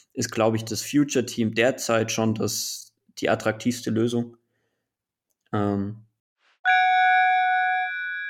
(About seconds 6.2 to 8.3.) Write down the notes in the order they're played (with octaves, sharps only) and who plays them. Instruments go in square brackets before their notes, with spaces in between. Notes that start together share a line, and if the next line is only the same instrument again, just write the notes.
[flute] F#5 [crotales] F#6 G#6 D7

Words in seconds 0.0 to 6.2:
ist, glaube ich, das Future Team derzeit schon das, die attraktivste Lösung. Ähm,